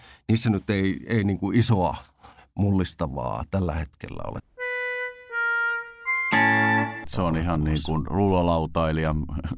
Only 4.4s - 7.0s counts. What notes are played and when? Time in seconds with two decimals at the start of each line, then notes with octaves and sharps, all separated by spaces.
4.59 B4
5.32 A#4
6.06 C6
6.33 A2 C#4 A5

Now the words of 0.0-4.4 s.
niissä nyt ei, ei niin kuin isoa mullistavaa tällä hetkellä ole.